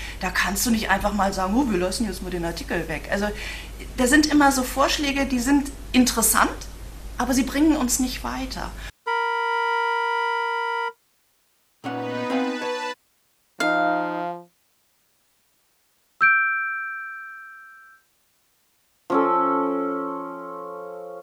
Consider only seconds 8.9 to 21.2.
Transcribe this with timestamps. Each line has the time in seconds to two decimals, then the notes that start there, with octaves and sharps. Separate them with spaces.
9.07 A#4 B5
11.84 A#2 B3 C#4 D#4 B4 F#5
12.30 C4 B4 F5 G#5 A5
12.62 C#5
13.60 F3 D#4 F5
16.21 E6 G6 D7
19.10 F3 C#4 A4